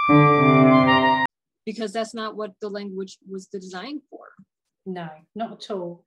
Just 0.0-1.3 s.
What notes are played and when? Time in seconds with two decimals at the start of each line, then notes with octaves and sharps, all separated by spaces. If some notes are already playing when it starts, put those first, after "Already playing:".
Already playing: D6
0.09 D3
0.40 C3
0.71 C6
0.86 A#5
1.02 A#5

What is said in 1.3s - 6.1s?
because that's not what the language was designed for. No, not at all.